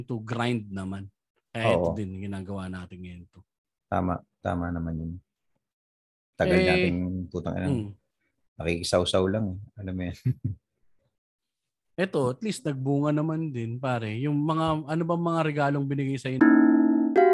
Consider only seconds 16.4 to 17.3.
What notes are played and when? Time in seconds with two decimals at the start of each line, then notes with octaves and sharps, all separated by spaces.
16.41 A#3 C#4 D#4 E4
17.16 F#4 G4 F5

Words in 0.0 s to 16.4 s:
to grind naman. Kaya Oo. ito din ginagawa natin ngayon to. Tama, tama naman yun. Tagal eh, nating putang ina. Mm. Nakikisaw-saw lang. Eh. Alam mo yan. Ito, at least nagbunga naman din, pare. Yung mga, ano ba mga regalong binigay sa'yo